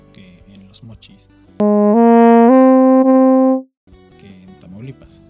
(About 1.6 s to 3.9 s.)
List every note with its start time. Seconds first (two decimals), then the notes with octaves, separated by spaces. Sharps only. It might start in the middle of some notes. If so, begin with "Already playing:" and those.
Already playing: G#3
1.94 A#3
2.49 C4
3.04 C4